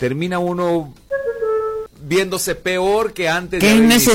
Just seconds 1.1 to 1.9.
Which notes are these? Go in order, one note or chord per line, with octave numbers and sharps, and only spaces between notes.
C#5
A#4
A4